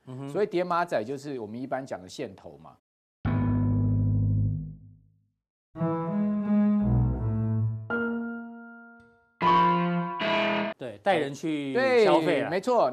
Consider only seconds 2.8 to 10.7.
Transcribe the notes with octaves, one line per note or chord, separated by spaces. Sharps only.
G#1 B3
E3
G#3
G#3
B1
A2
A#3 F6
F3 B5 C#6
G#3 E4